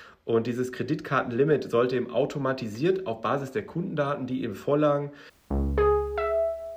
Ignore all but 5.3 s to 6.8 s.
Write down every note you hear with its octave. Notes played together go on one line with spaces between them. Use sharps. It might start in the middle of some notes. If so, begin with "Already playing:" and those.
C#2
G#4
E5